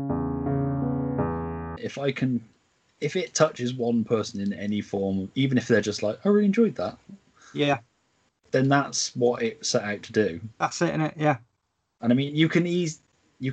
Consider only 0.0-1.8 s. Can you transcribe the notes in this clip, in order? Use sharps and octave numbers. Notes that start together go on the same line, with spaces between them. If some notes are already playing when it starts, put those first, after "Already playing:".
Already playing: C#3
E2
C#3
B3
E2